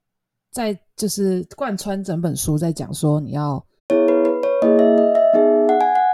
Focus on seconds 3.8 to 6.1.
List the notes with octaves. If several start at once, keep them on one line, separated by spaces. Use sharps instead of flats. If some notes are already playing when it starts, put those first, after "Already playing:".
B3 E4 G#4 C#5
B4
B4
C#5
A#3 E4 G#4 D#5
E5
D#5
E5
B3 D#4 G#4
F#5
G#5
F#5